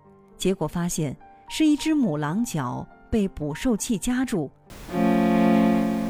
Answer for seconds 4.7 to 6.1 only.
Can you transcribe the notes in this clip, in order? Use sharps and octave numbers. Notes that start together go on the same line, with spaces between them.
F3 A3 C#4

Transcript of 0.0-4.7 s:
结果发现是一只母狼脚被捕兽器夹住，